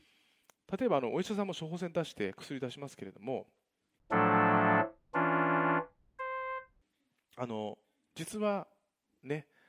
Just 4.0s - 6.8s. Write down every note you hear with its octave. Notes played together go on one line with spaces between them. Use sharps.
A2 F3 F#3 A3 D4 A4
E3 C#4 D4 F4
C5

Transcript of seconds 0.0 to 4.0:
例えばあのお医者さんも処方箋出して薬出しますけれども